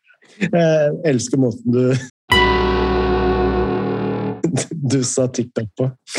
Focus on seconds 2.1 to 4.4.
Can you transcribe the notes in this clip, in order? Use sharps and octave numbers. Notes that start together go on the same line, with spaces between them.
B1 A#2 G3 F#4 B5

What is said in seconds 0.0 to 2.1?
Jeg elsker måten du,